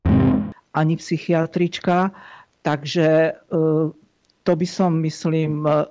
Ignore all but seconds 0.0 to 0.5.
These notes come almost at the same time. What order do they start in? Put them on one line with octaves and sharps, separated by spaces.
E2 G#2 C3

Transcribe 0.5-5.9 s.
ani psychiatrička, takže to by som, myslím,